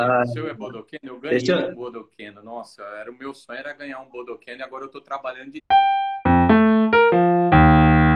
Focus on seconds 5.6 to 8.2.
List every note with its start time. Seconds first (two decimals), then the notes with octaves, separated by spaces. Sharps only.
5.70 G5
6.25 F2
6.49 A3
6.93 A#4
7.12 F3
7.52 D#2